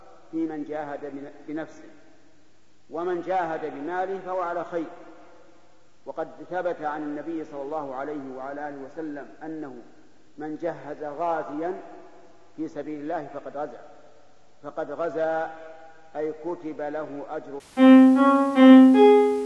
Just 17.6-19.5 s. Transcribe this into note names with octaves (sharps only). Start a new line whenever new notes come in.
C4
C#4
C4
G#4